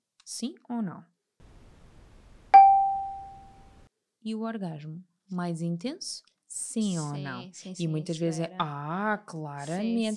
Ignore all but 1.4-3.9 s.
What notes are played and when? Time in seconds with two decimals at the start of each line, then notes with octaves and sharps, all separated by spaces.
2.54 G5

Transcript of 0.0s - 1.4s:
Sim ou não?